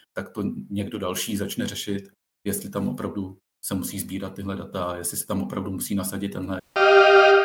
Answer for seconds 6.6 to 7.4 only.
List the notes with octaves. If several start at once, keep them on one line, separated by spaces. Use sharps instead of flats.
G4 D#5 F5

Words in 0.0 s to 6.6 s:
tak to někdo další začne řešit, jestli tam opravdu se musí sbírat tyhle data, jestli se tam opravdu musí nasadit tenhle